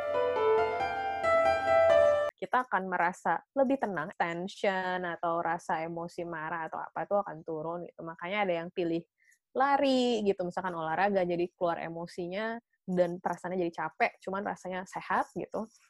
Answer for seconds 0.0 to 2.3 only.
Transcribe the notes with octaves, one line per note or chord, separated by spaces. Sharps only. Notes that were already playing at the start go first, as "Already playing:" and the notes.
Already playing: D5 E5 F5
B4
A4
F5
G5
E5
G5
E5
D5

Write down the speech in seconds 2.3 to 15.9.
Kita akan merasa lebih tenang tension atau rasa emosi marah atau apa itu akan turun gitu. Makanya ada yang pilih lari gitu misalkan olahraga jadi keluar emosinya dan perasaannya jadi capek, cuman rasanya sehat gitu.